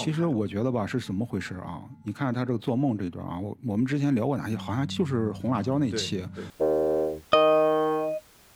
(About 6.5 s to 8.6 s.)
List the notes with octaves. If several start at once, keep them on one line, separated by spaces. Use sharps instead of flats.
D#2
D#3 D#5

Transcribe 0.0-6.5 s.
其实我觉得吧，是怎么回事啊？你看他这个做梦这段啊，我我们之前聊过哪些？好像就是红辣椒那对期，